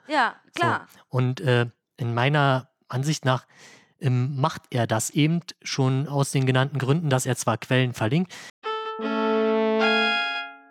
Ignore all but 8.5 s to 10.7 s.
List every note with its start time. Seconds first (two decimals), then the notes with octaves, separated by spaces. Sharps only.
8.63 A4
9.01 A3 C#4 A4
9.79 F5 G#5